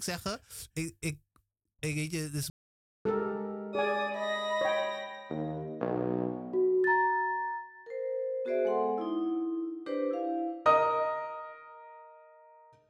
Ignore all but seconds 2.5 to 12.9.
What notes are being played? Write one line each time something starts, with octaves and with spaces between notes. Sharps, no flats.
G#3 G4 A4 A#4
G#4 D5 G#5 D#6
D#5 B5 A#6
C#5 G5
D#2
B1
F#4
A#5 A6
A#4 C5
B3 F#4 G#4 C5 D5 E5
G#3 A4 F#5 C6
D#4 E4
D4 G4 B4 C5 D5
E4 F5
A#4 D#5 D#6